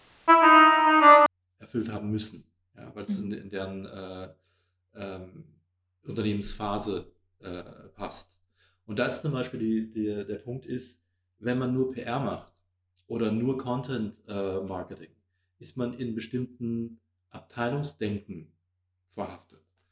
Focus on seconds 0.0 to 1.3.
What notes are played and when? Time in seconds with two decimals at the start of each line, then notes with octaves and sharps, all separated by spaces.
0.28 E4
0.43 D#4
0.86 D#4
1.01 D4